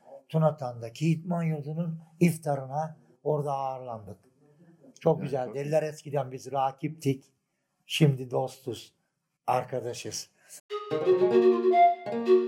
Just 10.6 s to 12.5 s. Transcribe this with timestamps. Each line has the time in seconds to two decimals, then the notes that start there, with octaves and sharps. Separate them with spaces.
10.70 G#4
10.90 D#3 G#4
11.01 F3 F#4
11.11 F#3
11.18 F#4
11.21 G#3
11.31 A#3 F#4
11.41 F#4
11.51 F4
11.62 F#4
11.71 F5
12.06 G#3
12.12 A#3
12.26 F#4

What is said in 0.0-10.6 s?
Tunatan'daki İdman yurdunun iftarına orada ağırlandık. Çok güzel. Dediler eskiden biz rakiptik. Şimdi dostuz. Arkadaşız.